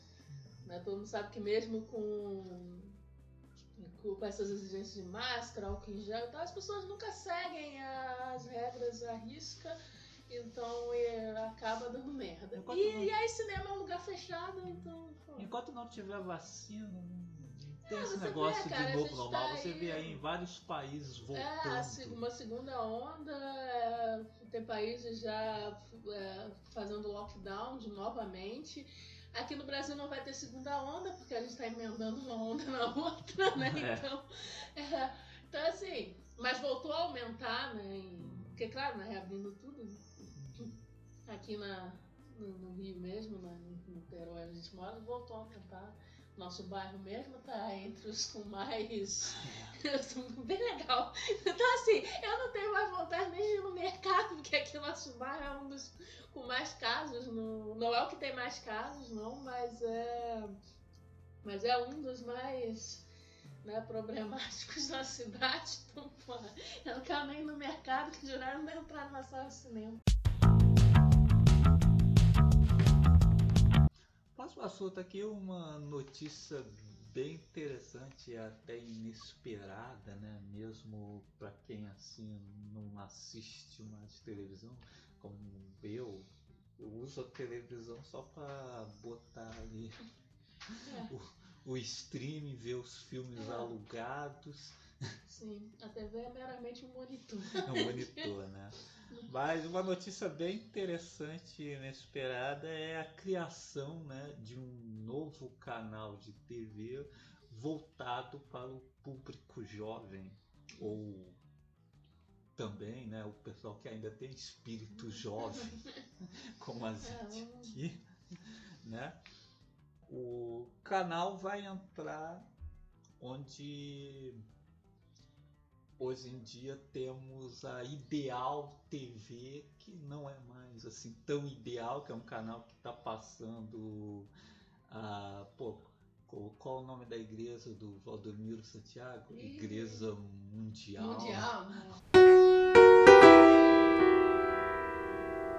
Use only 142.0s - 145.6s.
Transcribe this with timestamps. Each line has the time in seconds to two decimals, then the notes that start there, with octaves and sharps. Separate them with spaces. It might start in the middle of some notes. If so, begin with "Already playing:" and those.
142.14 F#4
142.75 F#4 A#4
143.07 G4 B4
143.22 E4 G4
144.00 F#4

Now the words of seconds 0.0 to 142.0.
Né? Todo mundo sabe que mesmo com, com essas exigências de máscara, álcool em gel e tal, as pessoas nunca seguem as regras à risca. Então acaba dando merda. Enquanto E, não- e aí cinema é um lugar fechado, então. pô. Enquanto não tiver vacina, tem É, esse negócio vê, cara, de novo normal. tá Você aí- vê aí em vários países voltando. É, a se- uma segunda onda, é, tem países já é, fazendo lockdown de novamente. Aqui no Brasil não vai ter segunda onda, porque a gente está emendando uma onda na outra, né? É. Então, é, então, assim, mas voltou a aumentar, né? em- porque, claro, né, reabrindo tudo. Aqui na, no, no Rio mesmo, né, no Niterói, a gente mora, voltou a aumentar. Nosso bairro mesmo tá entre os com mais. bem legal. Então, assim, eu não tenho mais vontade nem de ir no mercado, porque aqui nosso bairro é um dos com mais casos. No, não é o que tem mais casos, não, mas é. Mas é um dos mais né, problemáticos da cidade. Então, porra, eu não quero nem ir no mercado, que juraram nem entrar numa sala de cinema. Próximo assunto aqui uma notícia bem interessante e até inesperada, né? Mesmo para quem assim não assiste mais televisão, como eu, eu uso a televisão só para botar ali É. o, o streaming, ver os filmes É. alugados. Sim, a TV é meramente um monitor. É um monitor, né? Mas uma notícia bem interessante e inesperada é a criação né, de um novo canal de TV voltado para o público jovem ou também né, o pessoal que ainda tem espírito jovem, como a É, gente aqui, né? O canal vai entrar onde hoje em dia temos a Ideal TV, que não é mais assim tão ideal, que é um canal que está passando a. Pô, qual o nome da igreja do Valdomiro Santiago? Igreja Mundial. Mundial, né?